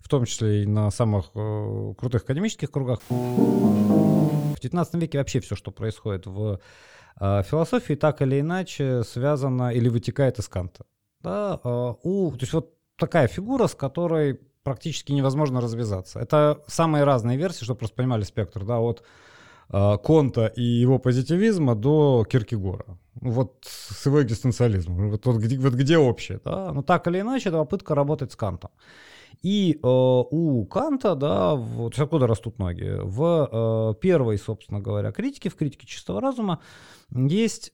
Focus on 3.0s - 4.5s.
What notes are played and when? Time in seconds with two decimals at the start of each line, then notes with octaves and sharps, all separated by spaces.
3.10 B2
3.37 G3 A#3 D4
3.63 G#2
3.89 D#3 G3 C4 E4
4.16 D3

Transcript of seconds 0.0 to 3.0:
в том числе и на самых крутых академических кругах.